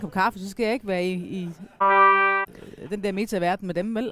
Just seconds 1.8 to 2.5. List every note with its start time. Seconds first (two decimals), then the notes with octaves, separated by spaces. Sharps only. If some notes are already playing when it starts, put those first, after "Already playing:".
Already playing: G3
1.89 G4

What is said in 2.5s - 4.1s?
øh, den der metaverden med dem, vel?